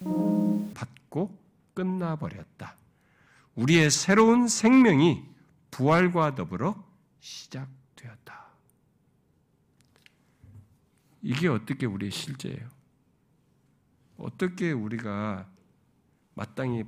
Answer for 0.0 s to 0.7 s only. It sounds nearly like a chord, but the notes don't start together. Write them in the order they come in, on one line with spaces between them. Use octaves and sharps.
F#3 D#4 F3 D4 G#3